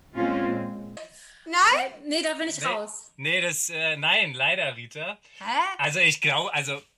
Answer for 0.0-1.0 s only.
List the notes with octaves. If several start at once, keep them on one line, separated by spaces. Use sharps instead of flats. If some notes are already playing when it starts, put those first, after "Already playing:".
A#2 G#3 C4 C#4 F4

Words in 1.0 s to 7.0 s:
Nein? Nee, da bin ich raus. Nee, das, äh, nein, leider, Rita. Hä? Also ich glaube, also